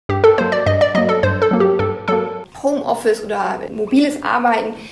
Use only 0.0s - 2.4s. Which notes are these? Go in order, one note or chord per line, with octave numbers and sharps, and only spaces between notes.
G2 G4
A4
F#3 A#3 C5
D5
G2 D#5
D5
F#3 A#3 D#5
A4
G2 C5
A4
F#3 A#3
G4
G2 A4
F#3 A#3 A4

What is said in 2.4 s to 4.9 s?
Homeoffice oder mobiles Arbeiten